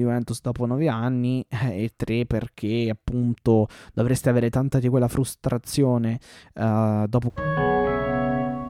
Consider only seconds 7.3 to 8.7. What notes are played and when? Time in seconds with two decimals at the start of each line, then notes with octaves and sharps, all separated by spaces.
7.37 D3 D#3 C#5
7.57 B1 B3 G#4
7.84 C#3 E5
8.02 B3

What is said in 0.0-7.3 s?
Juventus dopo nove anni eh, e tre perché appunto dovreste avere tanta di quella frustrazione uh, dopo